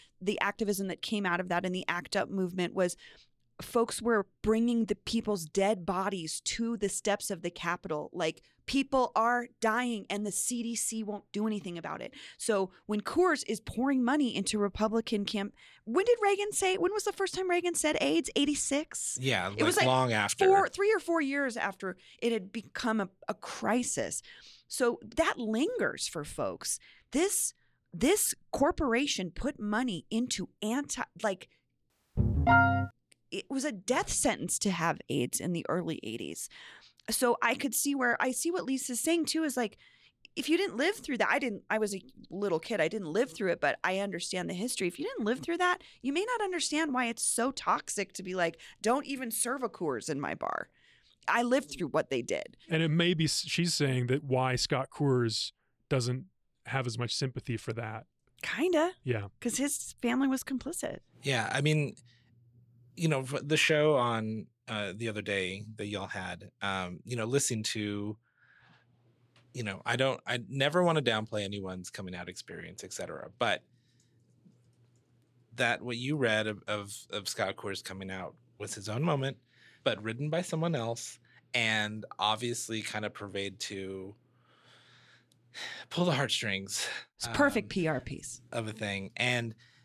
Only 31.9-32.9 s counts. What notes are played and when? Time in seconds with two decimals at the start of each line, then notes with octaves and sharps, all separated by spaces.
32.17 C2 G2 A#2
32.34 D#2 C#3
32.47 G2 C3 C4 F5 A#5 F6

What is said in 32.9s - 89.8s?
it was a death sentence to have AIDS in the early 80s. So I could see where I see what Lisa's saying too is like if you didn't live through that, I didn't I was a little kid. I didn't live through it, but I understand the history. If you didn't live through that, you may not understand why it's so toxic to be like, don't even serve a Coors in my bar. I lived through what they did. And it may be she's saying that why Scott Coors doesn't have as much sympathy for that. Kinda. Yeah, Because his family was complicit. Yeah, I mean, you know, the show on uh, the other day that y'all had, um, you know, listening to, you know, I don't, I never want to downplay anyone's coming out experience, et cetera, but that what you read of, of, of Scott Coors coming out was his own moment, but written by someone else, and obviously kind of purveyed to pull the heartstrings. It's a perfect um, PR piece. of a thing. And